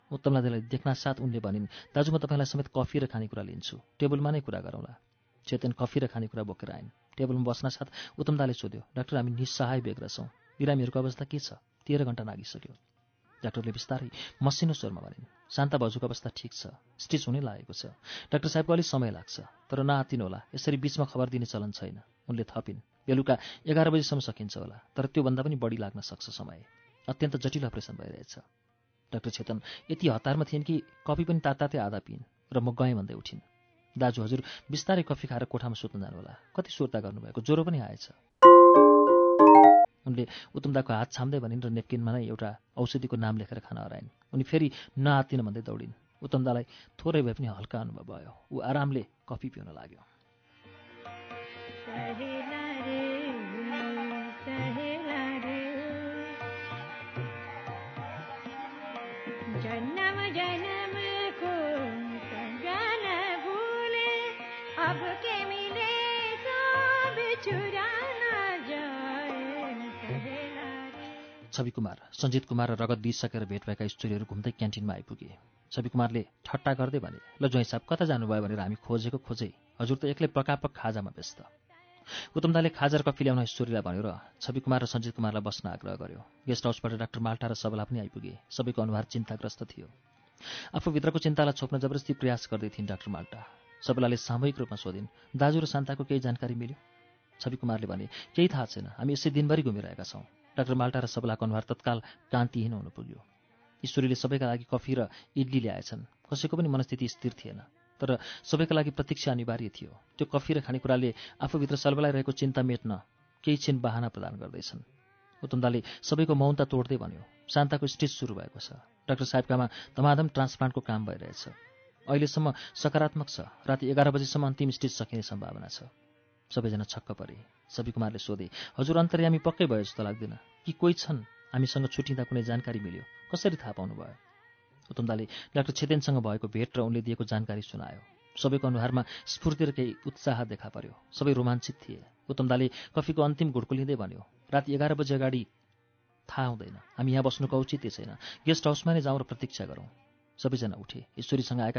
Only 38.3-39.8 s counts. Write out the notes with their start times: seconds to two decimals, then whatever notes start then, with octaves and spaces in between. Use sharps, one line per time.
38.42 F4 C5 C6
38.74 D4 G#4 D5
39.07 F4 C5
39.39 D#4 G#4 D5 C6
39.47 A#5
39.55 G5
39.64 F5